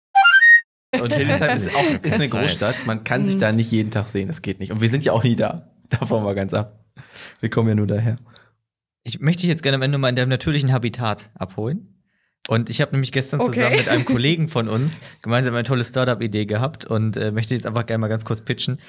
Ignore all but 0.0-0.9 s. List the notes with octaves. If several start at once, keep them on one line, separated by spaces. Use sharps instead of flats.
G5
F6
G6
A#6